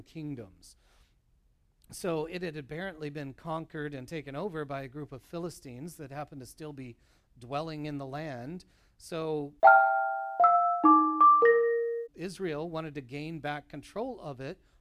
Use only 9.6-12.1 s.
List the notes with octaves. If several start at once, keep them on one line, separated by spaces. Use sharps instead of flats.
E5 G5 A5 F6
F5 E6
D#4 D6
D6
A#4 A#6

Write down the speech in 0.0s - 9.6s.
kingdoms. So it had apparently been conquered and taken over by a group of Philistines that happened to still be dwelling in the land. So